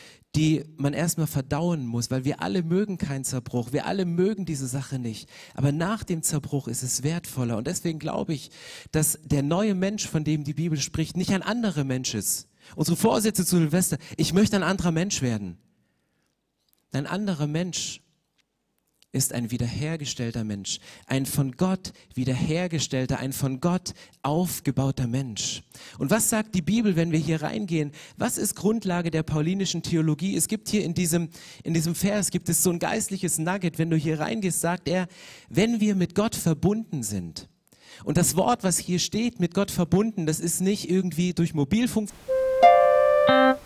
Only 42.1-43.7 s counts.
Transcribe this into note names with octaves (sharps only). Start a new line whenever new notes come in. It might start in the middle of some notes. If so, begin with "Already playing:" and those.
C5
D5 F5
C4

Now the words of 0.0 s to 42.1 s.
die man erstmal verdauen muss, weil wir alle mögen keinen Zerbruch, wir alle mögen diese Sache nicht. Aber nach dem Zerbruch ist es wertvoller. Und deswegen glaube ich, dass der neue Mensch, von dem die Bibel spricht, nicht ein anderer Mensch ist. Unsere Vorsätze zu Silvester, ich möchte ein anderer Mensch werden. Ein anderer Mensch ist ein wiederhergestellter Mensch, ein von Gott wiederhergestellter, ein von Gott aufgebauter Mensch. Und was sagt die Bibel, wenn wir hier reingehen? Was ist Grundlage der paulinischen Theologie? Es gibt hier in diesem, in diesem Vers, gibt es so ein geistliches Nugget. Wenn du hier reingehst, sagt er, wenn wir mit Gott verbunden sind, und das Wort, was hier steht, mit Gott verbunden, das ist nicht irgendwie durch Mobilfunk